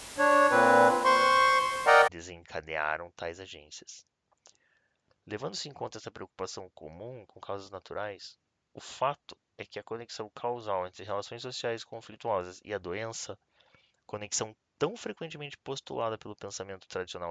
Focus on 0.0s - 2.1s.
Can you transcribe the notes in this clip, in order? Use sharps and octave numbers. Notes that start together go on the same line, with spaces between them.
D4 C#5
A#2 C4 B4
C5 C6 C#6
A#4 D5 D#5 F#5 G5 A#5